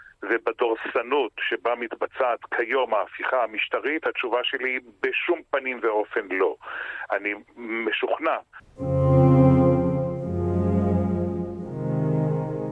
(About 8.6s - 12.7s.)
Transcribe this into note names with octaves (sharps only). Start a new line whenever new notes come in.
F2 C#3 F3 C4
F#2 F3 G#3
C3 D#3 G#3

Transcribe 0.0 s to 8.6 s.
ובדורסנות שבה מתבצעת כיום ההפיכה המשטרית? התשובה שלי היא בשום פנים ואופן לא. אני משוכנע